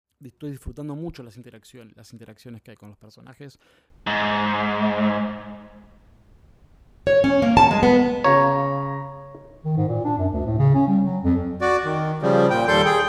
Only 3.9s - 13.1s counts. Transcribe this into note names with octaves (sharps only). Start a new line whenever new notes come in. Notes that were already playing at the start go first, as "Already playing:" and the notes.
G#2
C#5
C#4
A#3
A5
G#3
B3
C#3 C#5 F5 A#5
D#3
G#2
A#2
D4
F#2
D2
A2
C#3
C#4
G3
F#3
F2
F#4 D5
D#3
C#3 F3 G3
A#2 G5
D#2 G3 A4 C6 G6
G#4 G5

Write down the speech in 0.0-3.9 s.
Estoy disfrutando mucho las interacciones, las interacciones que hay con los personajes.